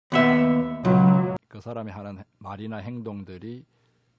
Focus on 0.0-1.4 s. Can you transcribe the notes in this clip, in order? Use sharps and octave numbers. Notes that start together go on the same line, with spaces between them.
D#2 B3 E5
C#2 F#3